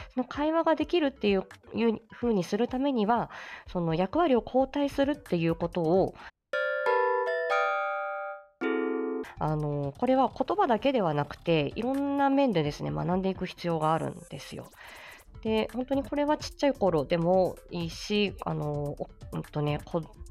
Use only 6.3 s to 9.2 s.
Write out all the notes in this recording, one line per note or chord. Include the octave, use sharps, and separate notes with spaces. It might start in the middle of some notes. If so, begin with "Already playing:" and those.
C5 D5 F6 A6
G4 A#4 B4 A5 B5 A6
B4 E5 A6
D5 G5 D#6 F6 D7
C4 E4 F#4 G#4 A4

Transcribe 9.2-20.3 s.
あの、これは言葉だけではなくて、いろんな面でですね、学んでいく必要があるんですよ。で、本当にこれはちっちゃい頃でもいいし、あの、うんとね、